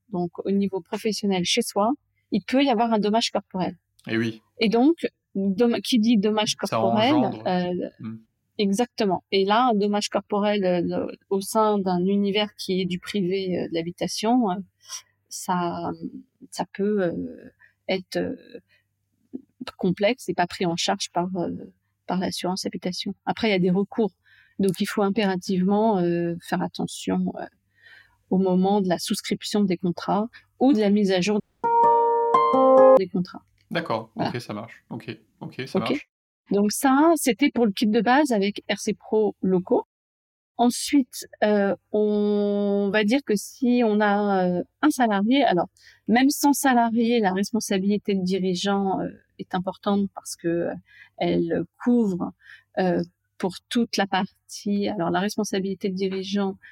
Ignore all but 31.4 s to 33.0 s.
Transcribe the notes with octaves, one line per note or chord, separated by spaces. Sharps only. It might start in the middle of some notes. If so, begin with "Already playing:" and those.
A#4
D5
C6
C4
G#4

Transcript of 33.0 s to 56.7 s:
des contrats. D'accord. Ok, ça marche. Ok, ok, ça marche. Donc ça, c'était pour le kit de base avec RC Pro locaux. Ensuite, euh, on va dire que si on a euh, un salarié, alors même sans salarié, la responsabilité de dirigeant euh, est importante parce que elle couvre pour toute la partie. Alors la responsabilité de dirigeant